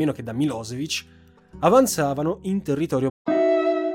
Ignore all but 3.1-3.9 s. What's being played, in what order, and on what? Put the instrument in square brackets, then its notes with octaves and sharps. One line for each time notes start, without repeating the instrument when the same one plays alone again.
[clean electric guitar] D#4 F#4 [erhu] E5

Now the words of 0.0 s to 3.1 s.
meno che da Milosevic, avanzavano in territorio